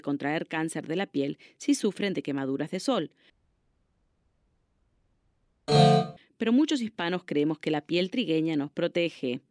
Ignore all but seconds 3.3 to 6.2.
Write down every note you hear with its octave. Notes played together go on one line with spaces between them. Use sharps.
D3 F3 A3